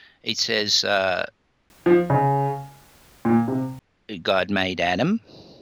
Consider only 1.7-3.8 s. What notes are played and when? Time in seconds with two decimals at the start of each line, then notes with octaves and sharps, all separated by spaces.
1.86 F3
2.10 C#3
3.25 A#2
3.48 C3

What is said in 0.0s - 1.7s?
it says uh,